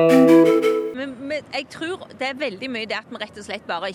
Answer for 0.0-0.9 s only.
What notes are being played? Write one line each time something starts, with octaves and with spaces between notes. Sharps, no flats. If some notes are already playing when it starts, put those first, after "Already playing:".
Already playing: E3
C4
E4
A4
A4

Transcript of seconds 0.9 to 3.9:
Men, men, jeg tror det er veldig mye det at vi rett og slett bare